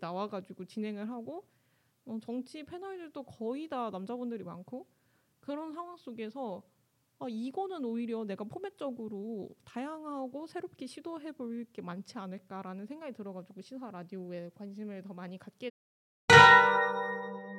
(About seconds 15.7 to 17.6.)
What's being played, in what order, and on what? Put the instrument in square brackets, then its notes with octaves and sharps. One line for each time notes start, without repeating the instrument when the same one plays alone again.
[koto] G3 B4 [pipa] A#4 [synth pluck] A#6